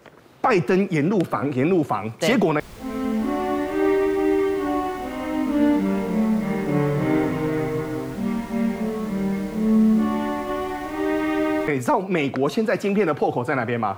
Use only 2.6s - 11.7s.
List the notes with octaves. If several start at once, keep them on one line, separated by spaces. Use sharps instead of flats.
A3 C4
D4 F#4
D#4 G4
D#4 G4
D4 F#4
C4 D#4
A#3 D4
G3 A#3
F#3 A3
D#3 G3
D3 F#3
C3 D#3
C3 D#3
C3
G3 A#3
G3 A#3
F#3 A3
D#3 G3
F#3 A3
D4 F#4
D4 F#4
D#4 G4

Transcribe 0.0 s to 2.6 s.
拜登沿路防，沿路防，对结果呢？